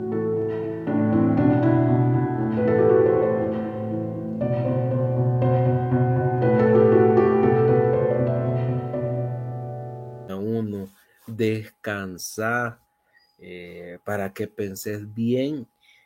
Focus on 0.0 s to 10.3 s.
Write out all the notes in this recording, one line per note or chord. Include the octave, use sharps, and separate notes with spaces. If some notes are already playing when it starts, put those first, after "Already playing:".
Already playing: A2 E3 F#4
E3 A4
E3
E3
A2 D4
E3 C4
B2 D4
B2 E4
B2
B2
A2
B4
E3 A4
G4
E3 F#4
C5
A2
C5
A2
A2
E3
A2
B2 D5
B2 C5
B2 C5
B2
B2 C5
B2
B2
B2
A2 B4
A4
A2
G4
A2 F#4
A2 G4
B2 A4
B2 B4
B2 C5
D5
B2
E5
B2
B2
B2 D5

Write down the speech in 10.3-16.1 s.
a uno, descansar, eh, para que penses bien,